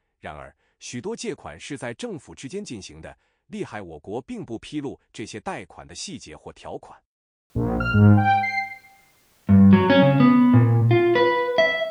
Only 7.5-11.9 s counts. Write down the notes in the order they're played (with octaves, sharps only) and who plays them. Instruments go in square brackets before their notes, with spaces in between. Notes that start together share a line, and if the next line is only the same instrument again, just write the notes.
[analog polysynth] A#1
F6
G#2
G5
C7
[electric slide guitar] G2
F#3
C#4
C#3
B3
A#2
F4
B4
E5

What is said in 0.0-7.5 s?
然而，许多借款是在政府之间进行的，利害我国并不披露这些贷款的细节或条款。